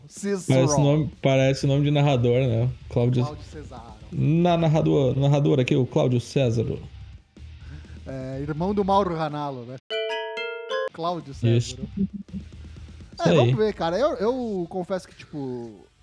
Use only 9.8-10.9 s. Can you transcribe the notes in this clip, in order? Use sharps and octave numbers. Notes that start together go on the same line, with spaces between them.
A4 E5 F#6 D7 G7
A#5 G#6 B6 D#7 F#7 G7
A#4 F6 C7 E7
A4 C5 C6 F#6 G#6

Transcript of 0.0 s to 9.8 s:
Césaro. Parece nome, parece nome de narrador, né? Cláudio. Cláudio Cesaro. Na narrador, narrador aqui, o Cláudio Césaro. É, irmão do Mauro Ranallo, né?